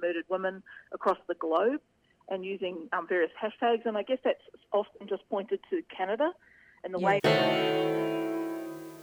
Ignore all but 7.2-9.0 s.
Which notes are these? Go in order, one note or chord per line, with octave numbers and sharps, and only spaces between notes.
D#3 A3 E4 F#4 A4 C5 C#5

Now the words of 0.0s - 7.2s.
murdered women across the globe and using um, various hashtags. And I guess that's often just pointed to Canada and the way